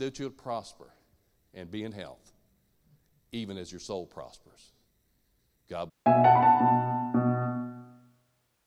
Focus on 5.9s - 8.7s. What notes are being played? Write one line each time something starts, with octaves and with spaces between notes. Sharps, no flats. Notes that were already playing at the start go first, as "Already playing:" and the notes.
B2 E5 G#5
F#5 A5
B5
F#5 A5
B2
B2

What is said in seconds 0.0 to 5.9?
that you would prosper and be in health, even as your soul prospers. God